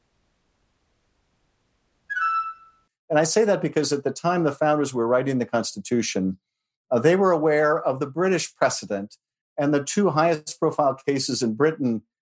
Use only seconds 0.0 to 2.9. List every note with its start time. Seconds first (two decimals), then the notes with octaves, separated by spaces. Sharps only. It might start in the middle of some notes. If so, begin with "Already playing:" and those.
2.10 G#6
2.15 F#6
2.20 E6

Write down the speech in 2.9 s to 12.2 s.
And I say that because at the time the founders were writing the Constitution, uh, they were aware of the British precedent and the two highest profile cases in Britain